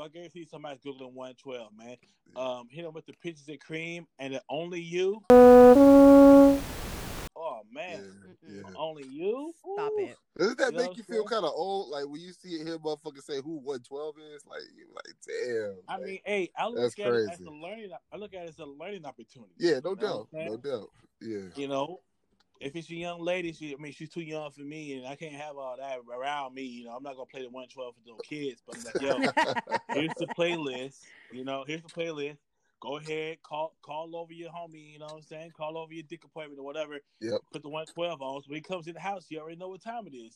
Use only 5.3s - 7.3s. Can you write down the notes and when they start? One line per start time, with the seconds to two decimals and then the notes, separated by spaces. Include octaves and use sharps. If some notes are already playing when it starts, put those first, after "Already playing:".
Already playing: B3
5.75 C#4